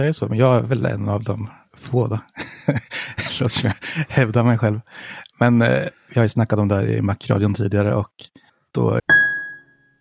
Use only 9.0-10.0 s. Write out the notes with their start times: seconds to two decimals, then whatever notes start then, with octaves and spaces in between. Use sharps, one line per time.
9.09 G#6